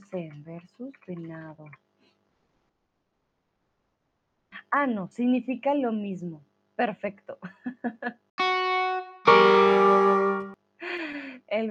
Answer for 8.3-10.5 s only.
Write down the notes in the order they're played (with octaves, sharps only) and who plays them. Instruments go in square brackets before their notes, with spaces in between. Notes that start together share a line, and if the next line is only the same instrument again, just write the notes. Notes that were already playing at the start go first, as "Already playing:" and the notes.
[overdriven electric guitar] F#4
[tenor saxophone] G3 [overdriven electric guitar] G#4 D5 [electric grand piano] A#4 C#6 D6